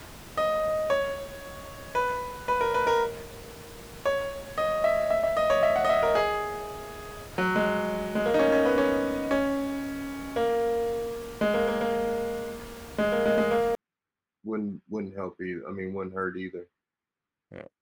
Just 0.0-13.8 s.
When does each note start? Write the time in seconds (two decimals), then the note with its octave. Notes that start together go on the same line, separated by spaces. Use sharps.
0.37 D#5
0.90 C#5
1.95 B4
2.48 B4
2.61 A#4
2.74 B4
2.87 A#4
4.06 C#5
4.58 D#5
4.84 E5
5.10 E5
5.23 E5
5.37 D#5
5.50 C#5
5.63 E5
5.76 F#5
5.85 D#5
5.89 E5
6.03 A#4
6.15 G#4
7.38 F#3
7.56 G#3
8.15 G#3
8.26 A#3
8.34 D#4
8.39 C#4
8.52 C#4
8.65 B3
8.78 C#4
9.31 C#4
10.36 A#3
11.41 G#3
11.54 A#3
11.67 A#3
11.81 A#3
12.98 G#3
13.12 A#3
13.26 G#3
13.38 G#3
13.51 A#3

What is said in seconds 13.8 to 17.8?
wouldn't wouldn't help either. I mean, wouldn't hurt either. Yeah.